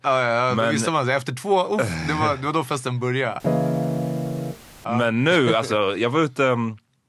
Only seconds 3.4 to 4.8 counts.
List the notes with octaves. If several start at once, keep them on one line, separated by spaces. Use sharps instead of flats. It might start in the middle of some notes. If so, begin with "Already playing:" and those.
C#3 E3 A#3 B4 D#5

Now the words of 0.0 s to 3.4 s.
Ja, ja, ja. Men- Men, visste man, efter två, uff, det var, det var då festen började.